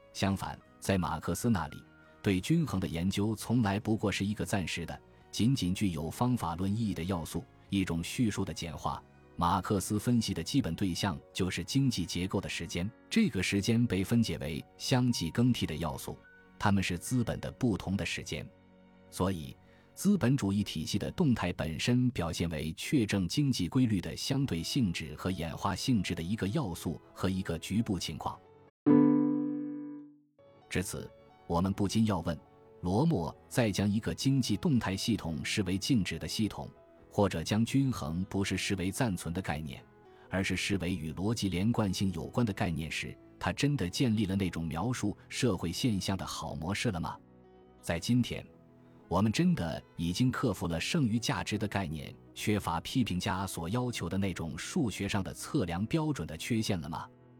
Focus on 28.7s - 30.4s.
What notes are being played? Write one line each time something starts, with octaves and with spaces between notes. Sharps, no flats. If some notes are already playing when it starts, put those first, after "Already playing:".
D3 B3